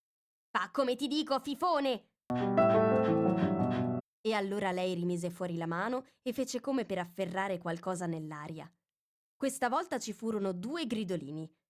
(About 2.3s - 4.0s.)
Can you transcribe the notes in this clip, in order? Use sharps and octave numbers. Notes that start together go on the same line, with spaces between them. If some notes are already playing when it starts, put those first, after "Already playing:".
Already playing: B2
G3
A2 E5
A3
C4
E3
F#3
G2
B2
B2